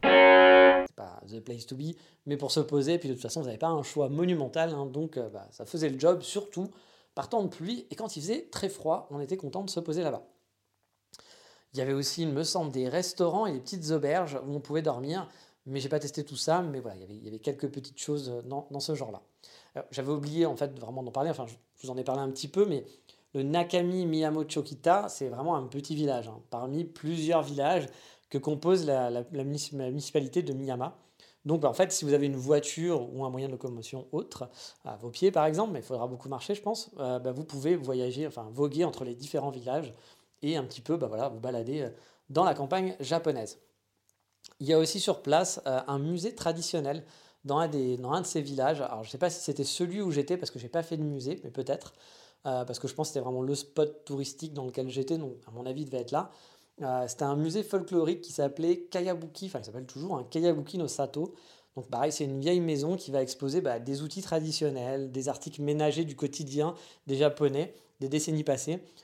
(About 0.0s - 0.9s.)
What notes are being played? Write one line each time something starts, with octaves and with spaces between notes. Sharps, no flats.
C#4 F#4